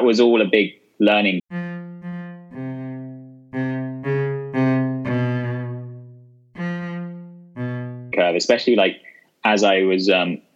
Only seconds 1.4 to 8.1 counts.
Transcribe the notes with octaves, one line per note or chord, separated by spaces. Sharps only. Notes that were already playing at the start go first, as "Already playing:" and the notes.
F3
F3
C3
C3
C#3
C3
B2
F3
B2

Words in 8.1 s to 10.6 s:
curve, especially like as I was um,